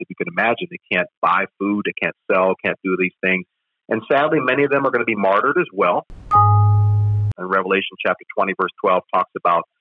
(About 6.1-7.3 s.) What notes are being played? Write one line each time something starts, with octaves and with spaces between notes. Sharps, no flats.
G#2 G#5 D#6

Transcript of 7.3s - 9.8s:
And Revelation chapter 20, verse 12 talks about